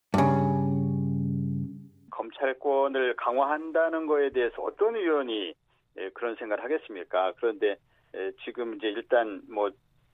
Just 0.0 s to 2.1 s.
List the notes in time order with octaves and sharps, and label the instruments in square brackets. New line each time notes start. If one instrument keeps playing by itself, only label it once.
[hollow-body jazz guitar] G2 C#3